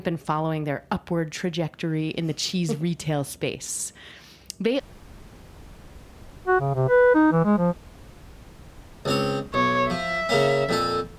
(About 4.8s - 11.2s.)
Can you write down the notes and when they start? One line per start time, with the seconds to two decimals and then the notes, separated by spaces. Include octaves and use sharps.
6.47 F#4
6.60 C#3
6.74 C3
6.89 B4
7.15 D#4
7.32 E3
7.45 G#3
7.58 F3
9.05 C#2 C4 C#5
9.54 B1 C#5
9.90 F3 E5
10.29 C#3 A#3 C#4
10.69 F2 A#2 A4